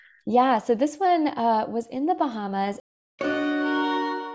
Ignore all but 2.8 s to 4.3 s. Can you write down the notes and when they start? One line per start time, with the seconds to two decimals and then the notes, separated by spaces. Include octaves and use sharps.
3.21 D4 F#4 C#5 D#5
3.64 A#4